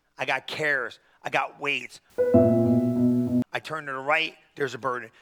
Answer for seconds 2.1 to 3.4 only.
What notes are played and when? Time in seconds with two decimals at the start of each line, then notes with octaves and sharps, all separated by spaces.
2.18 B4
2.34 A#2 E5
2.65 B2
2.96 B2
3.27 B2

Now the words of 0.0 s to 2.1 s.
I got cares. I got weights.